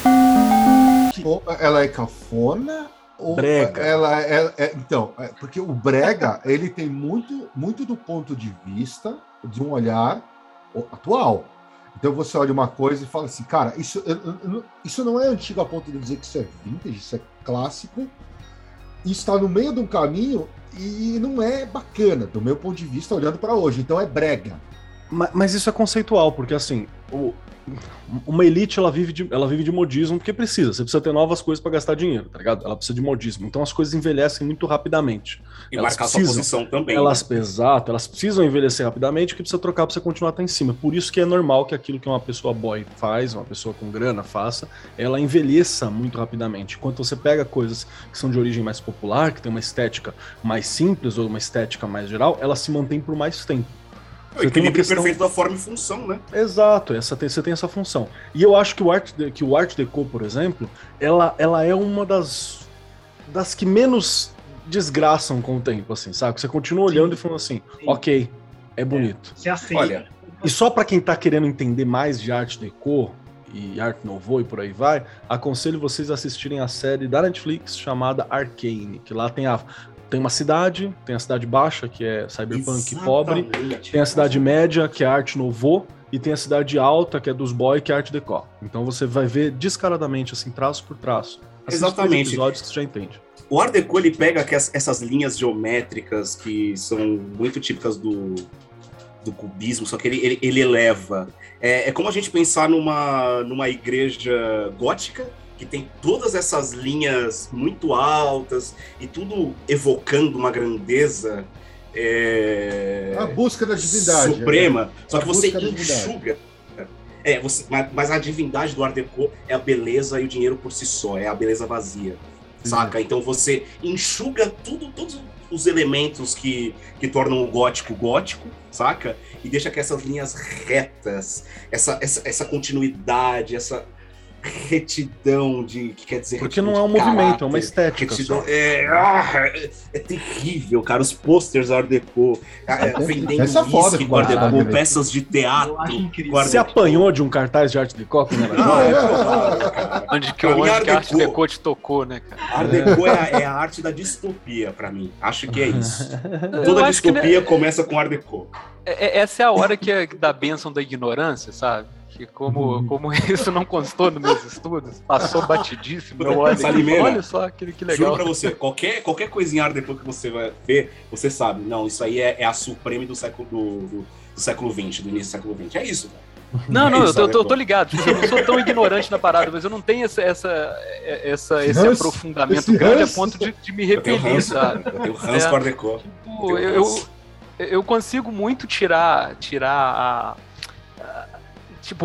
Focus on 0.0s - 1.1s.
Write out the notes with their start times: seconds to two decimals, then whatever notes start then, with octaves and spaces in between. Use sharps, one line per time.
0.05 C4 F#5
0.36 A3
0.51 G5
0.66 C4
0.88 F#5